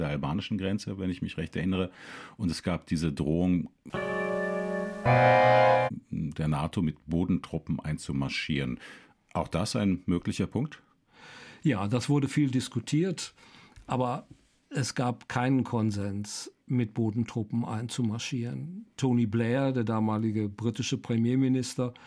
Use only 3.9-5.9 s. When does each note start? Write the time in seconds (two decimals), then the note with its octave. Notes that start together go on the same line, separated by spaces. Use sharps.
3.94 F#3 G#3 D5
5.06 B2 B4 C5 D5 D#5 F5 F#5 G#5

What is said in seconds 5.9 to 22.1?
der NATO mit Bodentruppen einzumarschieren. Auch das ein möglicher Punkt? Ja, das wurde viel diskutiert, aber es gab keinen Konsens, mit Bodentruppen einzumarschieren. Tony Blair, der damalige britische Premierminister,